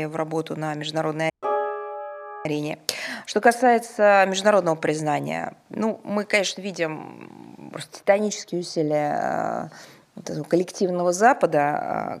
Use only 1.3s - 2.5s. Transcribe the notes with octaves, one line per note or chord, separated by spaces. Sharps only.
G#4 D5 E5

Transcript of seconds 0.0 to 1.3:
в работу на международной